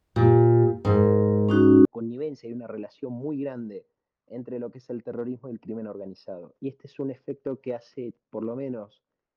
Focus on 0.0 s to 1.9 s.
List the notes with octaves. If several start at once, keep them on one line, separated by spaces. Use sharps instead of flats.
A#2 G4
G#2 A#4
C#4 D#4 F#4